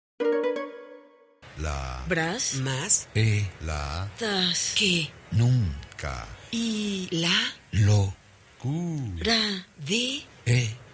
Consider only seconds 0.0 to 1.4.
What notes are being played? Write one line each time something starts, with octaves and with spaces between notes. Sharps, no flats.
D4 A#4 B4
C#5
B4
C#5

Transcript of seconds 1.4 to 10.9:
la bras más e, la tas que nun, ca y la lo, cu ra de e,